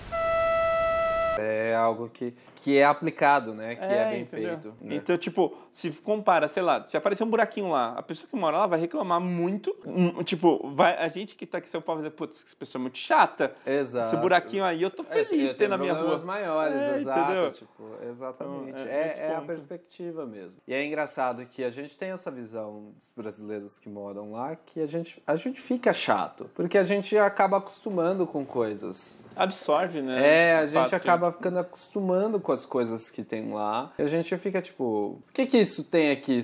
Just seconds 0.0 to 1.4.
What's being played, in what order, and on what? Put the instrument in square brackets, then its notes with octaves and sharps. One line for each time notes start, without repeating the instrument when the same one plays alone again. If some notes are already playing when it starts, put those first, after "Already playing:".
[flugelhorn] E5